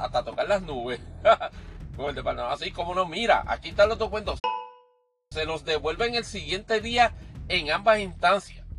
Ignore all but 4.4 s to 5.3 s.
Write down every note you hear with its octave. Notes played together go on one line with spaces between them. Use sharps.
B4 A5 B5